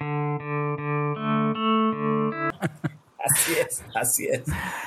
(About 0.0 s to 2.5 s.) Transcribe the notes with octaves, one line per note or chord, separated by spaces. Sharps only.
D3
D3
D3
A3
A3
D3
E4